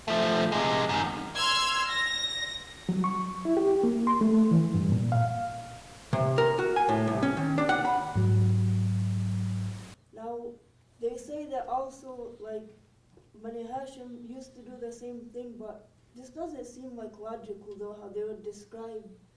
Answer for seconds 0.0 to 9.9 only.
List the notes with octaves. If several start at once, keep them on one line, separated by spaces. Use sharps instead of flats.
F3 A3
C3 G#3
F#2 D#3
C6 E6 F6 G#6
A#6
F#3
C#6
E4
G4
A#3
C6
A3
E3
G2
A#2
F5
C3
A#4
F#4
G#5
A2
C2
C#4
D#3
D4
F#5
B5
G#2 F#3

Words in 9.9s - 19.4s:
Now, they say that also, like, Bani Hashim used to do the same thing, but this doesn't seem like logical, though, how they would describe